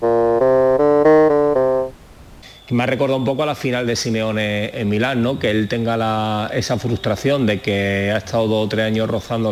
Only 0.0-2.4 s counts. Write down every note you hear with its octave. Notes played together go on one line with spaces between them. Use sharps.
A#2
C3
D3
D#3
D3
C3